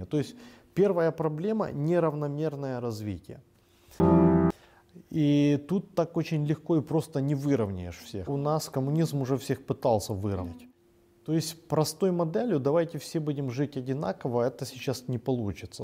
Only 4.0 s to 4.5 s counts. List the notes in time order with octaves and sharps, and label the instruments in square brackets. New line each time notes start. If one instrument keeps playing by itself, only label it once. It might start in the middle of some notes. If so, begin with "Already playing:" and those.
Already playing: [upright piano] F2 E3 G3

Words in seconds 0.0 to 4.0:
То есть первая проблема– неравномерное развитие.